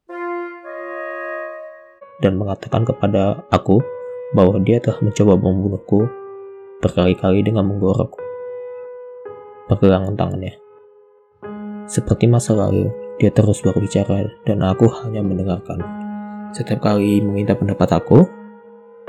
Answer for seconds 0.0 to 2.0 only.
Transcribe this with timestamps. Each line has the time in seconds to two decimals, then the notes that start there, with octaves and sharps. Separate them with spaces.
0.09 F4
0.65 F4 C#5 D#5